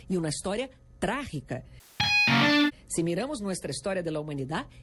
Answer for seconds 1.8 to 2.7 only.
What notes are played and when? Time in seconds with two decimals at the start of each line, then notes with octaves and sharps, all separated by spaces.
2.01 G#5
2.27 C#3 A#3
2.41 D4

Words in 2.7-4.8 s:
Si miramos nuestra historia de la humanidad,